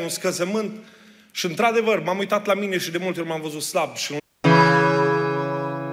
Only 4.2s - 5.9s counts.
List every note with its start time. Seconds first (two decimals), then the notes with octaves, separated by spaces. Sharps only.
4.44 C#3 E3